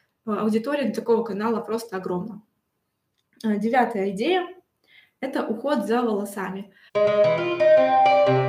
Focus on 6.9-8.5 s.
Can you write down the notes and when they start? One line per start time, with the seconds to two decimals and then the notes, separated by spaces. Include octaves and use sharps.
6.95 G#3
7.07 G#3
7.24 E3
7.38 F4
7.60 D#4
7.77 C4
8.06 D5
8.26 C3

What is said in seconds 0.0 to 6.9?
аудитория для такого канала просто огромна. Э, девятая идея– это уход за волосами.